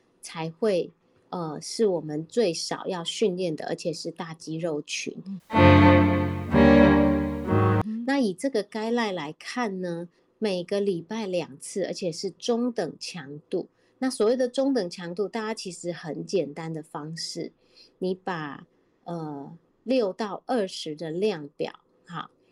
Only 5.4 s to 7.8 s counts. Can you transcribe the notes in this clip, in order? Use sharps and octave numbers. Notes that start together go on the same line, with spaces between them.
F#2 C#3 F3 A3 D4
D#2 D3 G3 A#3 C#4
G#2 D#3 F#3